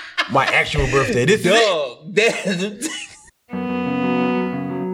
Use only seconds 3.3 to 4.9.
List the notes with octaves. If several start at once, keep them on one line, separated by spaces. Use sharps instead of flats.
F#2 B3
F#2
C#3
F#3
F#2
F#2
C#3
F#3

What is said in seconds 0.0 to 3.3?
My actual birthday. This is it. Dog, that